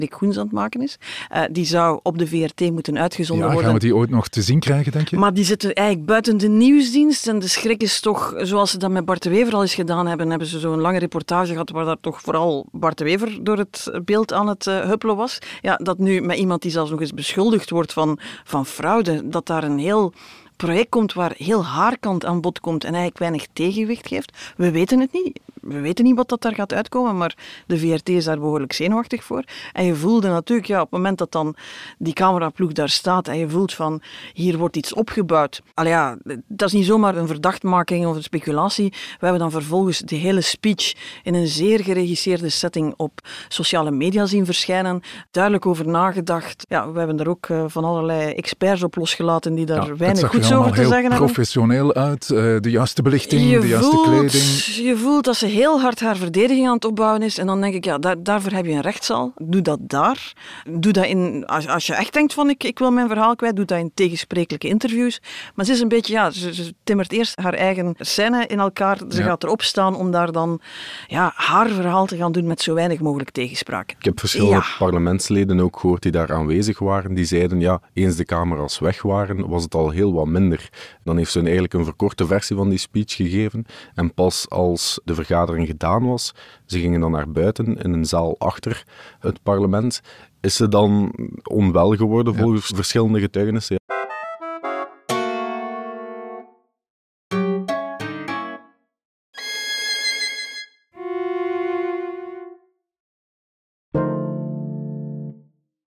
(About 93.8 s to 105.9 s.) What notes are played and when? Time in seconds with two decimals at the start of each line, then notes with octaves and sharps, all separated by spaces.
93.90 G4 B4 C5 E5 F5
94.09 D#5 A5
94.23 E5
94.41 E4
94.64 C#4 E4 F#4 G#4 C#5 F5
95.09 A3 A#3 F#4
97.31 F#3 G4
97.68 C#4 E5
98.00 D3 D#4
98.28 A#3 C#4 E4
99.38 G#6 C7
100.97 F4 F#4
103.94 D3 F3 A3 D#4 A#4 C5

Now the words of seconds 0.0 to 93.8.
Erik Goens aan het maken is. Uh, die zou op de VRT moeten uitgezonden ja, worden. Gaan we die ooit nog te zien krijgen, denk je? Maar die zitten eigenlijk buiten de nieuwsdienst en de schrik is toch, zoals ze dat met Bart de Wever al eens gedaan hebben, hebben ze zo'n lange reportage gehad waar daar toch vooral Bart de Wever door het beeld aan het uh, huppelen was. Ja, dat nu met iemand die zelfs nog eens beschuldigd wordt van, van fraude, dat daar een heel project komt waar heel haarkant aan bod komt en eigenlijk weinig tegenwicht geeft. We weten het niet. We weten niet wat dat daar gaat uitkomen, maar de VRT is daar behoorlijk zenuwachtig voor. En je voelde natuurlijk, ja, op het moment dat dan die cameraploeg daar staat en je voelt van, hier wordt iets opgebouwd. Al ja, dat is niet zomaar een verdachtmaking of een speculatie. We hebben dan vervolgens de hele speech in een zeer geregisseerde setting op sociale media zien verschijnen. Duidelijk over nagedacht. Ja, we hebben er ook uh, van allerlei experts op losgelaten die daar ja, weinig goeds over te zeggen hebben. professioneel uit, uh, de juiste belichting, je de juiste voelt, kleding. Je voelt dat ze heel hard haar verdediging aan het opbouwen is. En dan denk ik, ja, daar, daarvoor heb je een rechtszaal. Doe dat daar. Doe dat in, als, als je echt denkt van ik, ik wil mijn verhaal kwijt, doe dat in tegensprekelijke interviews. Maar ze is een beetje, ja, ze, ze timmert eerst haar eigen scène in elkaar. Ze Ja. gaat erop staan om daar dan ja, haar verhaal te gaan doen met zo weinig mogelijk tegenspraak. Ik heb verschillende Ja. parlementsleden ook gehoord die daar aanwezig waren. Die zeiden, ja, eens de camera's weg waren, was het al heel wat minder. Dan heeft ze eigenlijk een verkorte versie van die speech gegeven. En pas als de vergadering gedaan was, ze gingen dan naar buiten in een zaal achter het parlement, is ze dan onwel geworden volgens verschillende getuigenissen.